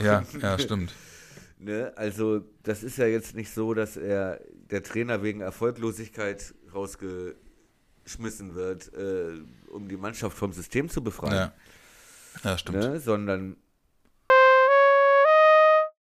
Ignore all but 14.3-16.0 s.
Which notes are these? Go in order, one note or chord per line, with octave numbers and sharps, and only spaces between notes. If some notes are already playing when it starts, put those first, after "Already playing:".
Already playing: C5
C#5
D#5